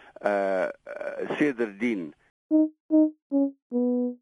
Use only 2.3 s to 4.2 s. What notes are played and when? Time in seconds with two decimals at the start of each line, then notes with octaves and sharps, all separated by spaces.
2.51 D#4
2.92 D#4
3.32 C#4
3.73 B3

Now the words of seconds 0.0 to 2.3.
uh, uh sedertdien